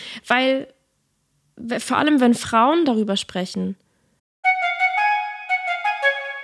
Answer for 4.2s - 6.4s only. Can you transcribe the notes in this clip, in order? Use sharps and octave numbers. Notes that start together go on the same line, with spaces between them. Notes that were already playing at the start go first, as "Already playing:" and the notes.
F#5
F5
F#5
G#5
F#5
F5
G#5
C#5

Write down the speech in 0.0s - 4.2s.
weil vor allem wenn Frauen darüber sprechen,